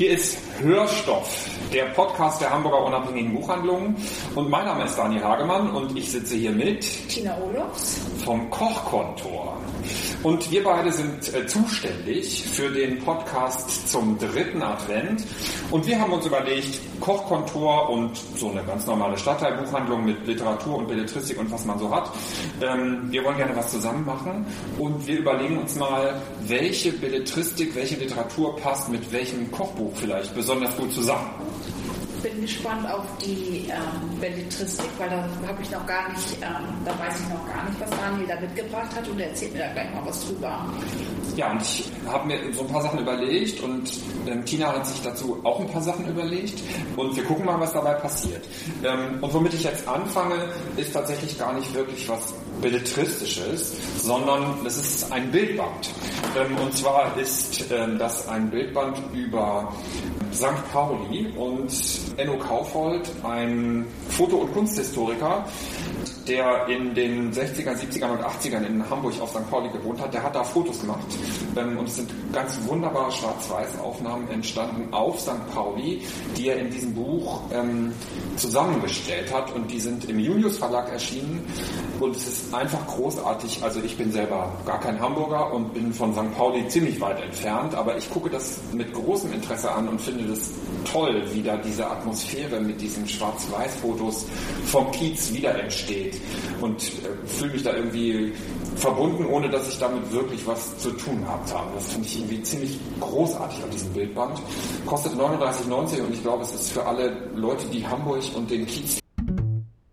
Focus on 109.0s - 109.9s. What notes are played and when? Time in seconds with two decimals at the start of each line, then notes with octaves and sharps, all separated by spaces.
109.18 A#3
109.28 F#3
109.38 A2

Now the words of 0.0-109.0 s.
Hier ist Hörstoff, der Podcast der Hamburger Unabhängigen Buchhandlungen. Und mein Name ist Daniel Hagemann und ich sitze hier mit Tina Olofs vom Kochkontor. Und wir beide sind äh, zuständig für den Podcast zum dritten Advent. Und wir haben uns überlegt, Kochkontor und so eine ganz normale Stadtteilbuchhandlung mit Literatur und Belletristik und was man so hat. Ähm, wir wollen gerne was zusammen machen und wir überlegen uns mal, welche Belletristik, welche Literatur passt mit welchem Kochbuch vielleicht besonders gut zusammen bin gespannt auf die ähm, Belletristik, weil da habe ich noch gar nicht, ähm, da weiß ich noch gar nicht, was Daniel da mitgebracht hat und er erzählt mir da gleich mal was drüber. Ja, und ich habe mir so ein paar Sachen überlegt und ähm, Tina hat sich dazu auch ein paar Sachen überlegt und wir gucken mal, was dabei passiert. Ähm, und womit ich jetzt anfange, ist tatsächlich gar nicht wirklich was Belletristisches, sondern es ist ein Bildband. Ähm, und zwar ist ähm, das ein Bildband über St. Pauli und Enno Kaufold, ein Foto- und Kunsthistoriker, der in den 60er, 70er und 80ern in Hamburg auf St. Pauli gewohnt hat, der hat da Fotos gemacht ähm, und es sind ganz wunderbare Schwarz-Weiß-Aufnahmen entstanden auf St. Pauli, die er in diesem Buch ähm, zusammengestellt hat und die sind im Julius Verlag erschienen und es ist einfach großartig. Also ich bin selber gar kein Hamburger und bin von St. Pauli ziemlich weit entfernt, aber ich gucke das mit großem Interesse an und finde das toll, wie da diese Atmosphäre mit diesen Schwarz-Weiß-Fotos vom Kiez wieder entsteht und äh, fühle mich da irgendwie verbunden, ohne dass ich damit wirklich was zu tun gehabt habe. Das finde ich irgendwie ziemlich großartig an diesem Bildband. Kostet 39,90 und ich glaube, es ist für alle Leute, die Hamburg und den Kiez